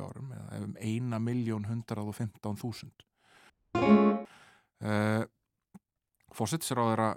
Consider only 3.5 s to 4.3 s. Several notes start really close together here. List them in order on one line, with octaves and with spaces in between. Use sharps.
F4 B3 C#4 G#3 A3